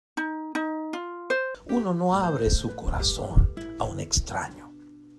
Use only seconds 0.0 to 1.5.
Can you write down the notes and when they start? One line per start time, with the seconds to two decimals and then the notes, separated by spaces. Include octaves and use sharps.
0.17 D#4
0.55 D#4
0.93 F4
1.30 C5